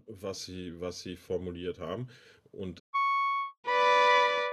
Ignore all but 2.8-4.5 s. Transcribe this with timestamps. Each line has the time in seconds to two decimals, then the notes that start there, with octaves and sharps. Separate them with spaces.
2.95 C#6
3.68 B4 D5 B5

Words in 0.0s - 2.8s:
was sie, was sie formuliert haben. Und